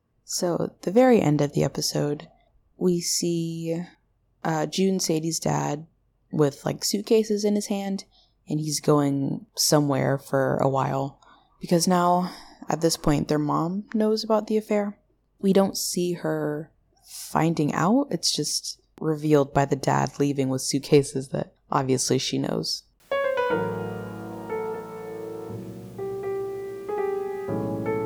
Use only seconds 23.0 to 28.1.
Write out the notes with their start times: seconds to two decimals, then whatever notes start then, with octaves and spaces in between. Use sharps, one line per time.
23.11 C#5
23.24 C5
23.37 B4
23.50 A1 A2 F#3 A#4
24.50 A4
24.74 A4
25.48 C2 A#2 F#3
25.98 G4
26.23 G4
26.89 G#4
26.98 G4
27.48 B1 A2 E3 G#3 C#4
27.86 A4